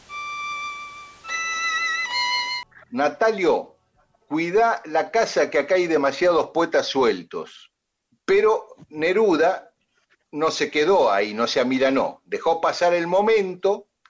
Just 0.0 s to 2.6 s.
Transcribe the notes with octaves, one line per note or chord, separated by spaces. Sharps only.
D6
E6 B6
B5 C7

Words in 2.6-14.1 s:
Natalio, cuida la casa que acá hay demasiados poetas sueltos. Pero Neruda no se quedó ahí, no se amilanó, dejó pasar el momento